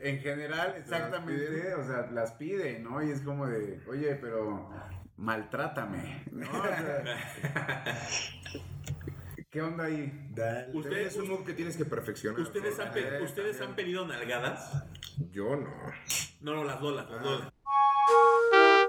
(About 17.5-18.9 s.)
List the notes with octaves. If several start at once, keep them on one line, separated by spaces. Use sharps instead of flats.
G#5 C#6
A#4
E4 G4 F6